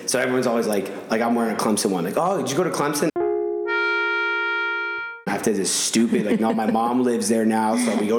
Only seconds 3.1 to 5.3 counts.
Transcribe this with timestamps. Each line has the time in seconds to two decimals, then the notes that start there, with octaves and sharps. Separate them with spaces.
3.16 F4 G#4
3.68 A#4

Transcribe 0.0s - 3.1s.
So everyone's always like, like I'm wearing a Clemson one. Like, oh, did you go to Clemson?